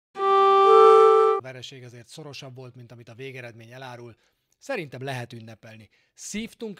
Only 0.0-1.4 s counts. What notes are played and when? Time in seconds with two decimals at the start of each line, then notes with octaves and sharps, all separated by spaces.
0.19 G4
0.65 A4